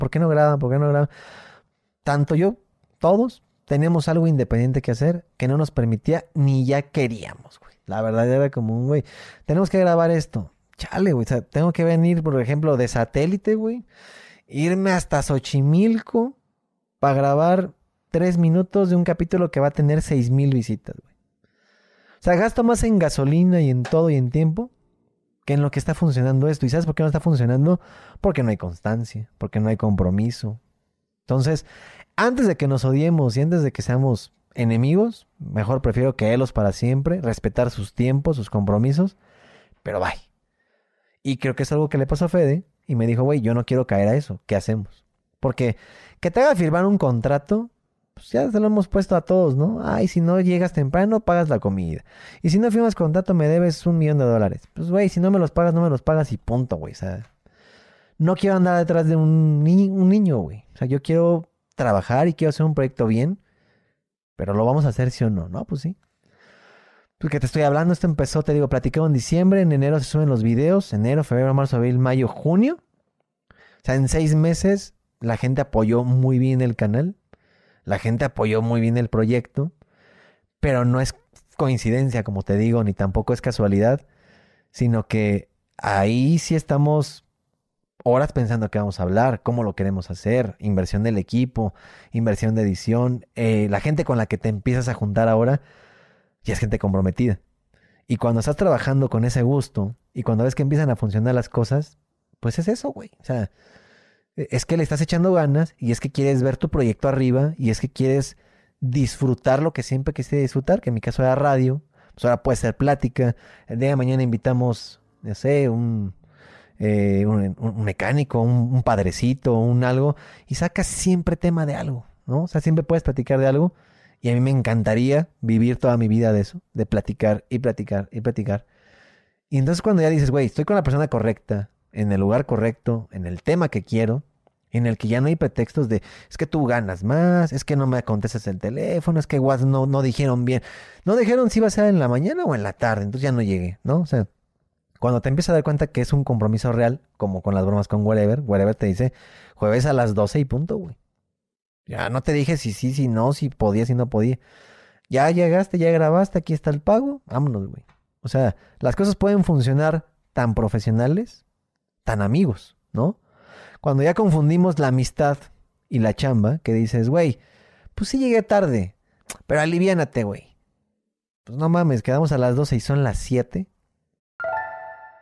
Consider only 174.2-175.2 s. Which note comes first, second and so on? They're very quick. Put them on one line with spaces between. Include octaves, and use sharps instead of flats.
F6 E5 F#5 A5 A6